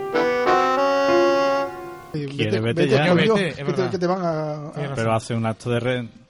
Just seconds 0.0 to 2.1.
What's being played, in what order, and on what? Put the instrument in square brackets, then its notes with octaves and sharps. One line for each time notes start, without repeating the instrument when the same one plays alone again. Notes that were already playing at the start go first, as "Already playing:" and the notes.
Already playing: [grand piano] G4
[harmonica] D3 E3 B3
[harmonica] D#3 F3 C4 [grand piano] F#4
[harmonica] C#4
[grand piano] F4